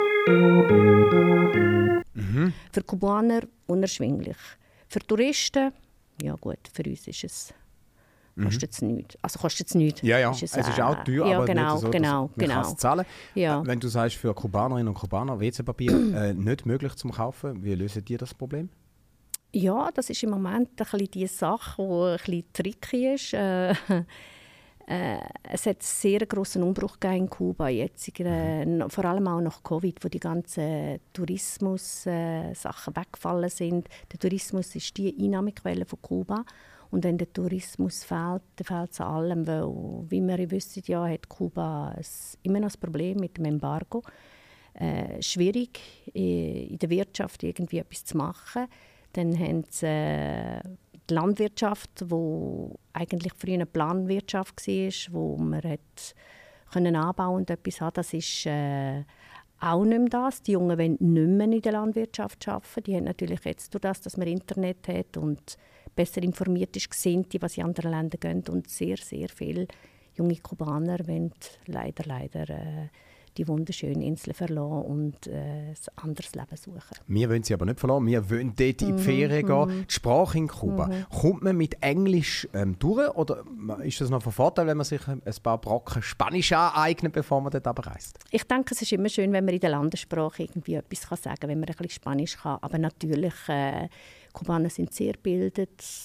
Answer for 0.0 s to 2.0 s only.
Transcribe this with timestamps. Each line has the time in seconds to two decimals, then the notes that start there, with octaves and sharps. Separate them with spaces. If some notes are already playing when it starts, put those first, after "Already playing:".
Already playing: G#4
0.27 F3 A#4
0.69 G#2 G#4
1.11 F3
1.54 G#2 F4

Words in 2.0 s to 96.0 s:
Mhm. Für Kubaner unerschwinglich. Für Touristen, ja gut, für uns ist es. Kostet es nichts. Also kostet es nichts. Ja, ja. Ist es, es, ist auch teuer, ja, aber genau, nicht so, genau, man genau. es zahlen. Ja. Wenn du sagst, für Kubanerinnen und Kubaner WC-Papier äh, nicht möglich zu kaufen, wie lösen die das Problem? Ja, das ist im Moment ein bisschen die Sache, die ein bisschen tricky ist. Äh, äh, es hat einen sehr grossen Umbruch in Kuba jetzt, äh, vor allem auch nach Covid, wo die ganzen Tourismus-Sachen äh, weggefallen sind. Der Tourismus ist die Einnahmequelle von Kuba und wenn der Tourismus fehlt, dann fehlt es an allem, weil, wie wir wissen, ja, hat Kuba immer noch das Problem mit dem Embargo. Äh, schwierig, in der Wirtschaft irgendwie etwas zu machen. Dann haben sie äh, die Landwirtschaft, wo eigentlich früher eine Planwirtschaft war, wo man hat können anbauen und etwas haben. Das ist äh, auch nicht mehr das. Die Jungen wollen nicht mehr in der Landwirtschaft arbeiten. Die haben natürlich jetzt durch das, dass man Internet hat und besser informiert ist, sehen die, was in anderen Ländern geht. Und sehr, sehr viele junge Kubaner wollen leider, leider äh, die wunderschönen Inseln verlassen und äh, ein anderes Leben suchen. Wir wollen sie aber nicht verlassen. Wir wollen dort in die mhm, Ferien gehen. Mhm. Die Sprache in Kuba. Mhm. Kommt man mit Englisch ähm, durch oder ist das noch von Vorteil, wenn man sich ein paar Brocken Spanisch aneignet, bevor man dort reist? Ich denke, es ist immer schön, wenn man in der Landessprache irgendwie etwas kann sagen kann, wenn man ein bisschen Spanisch kann. Aber natürlich, äh, Kubaner sind sehr gebildet,